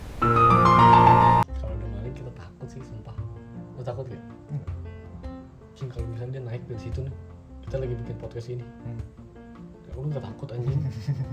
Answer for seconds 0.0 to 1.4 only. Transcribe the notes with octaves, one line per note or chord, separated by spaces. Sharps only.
A#2 E6
D#6
F3 D6
C6
A#2 A#5
A5
A#2 A5
A#5